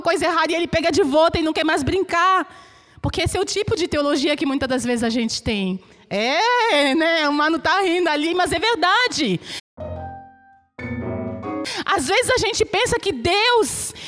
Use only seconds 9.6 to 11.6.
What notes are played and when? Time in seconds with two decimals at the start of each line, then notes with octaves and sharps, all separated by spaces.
9.77 F1 D#5
9.96 G5
10.78 F1 A#2 B3 A6 C#7
11.00 F#2 A2 G3 A#3 B3
11.43 C#4 D#4 G#4 F#5 C#6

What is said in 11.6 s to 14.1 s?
Às vezes a gente pensa que Deus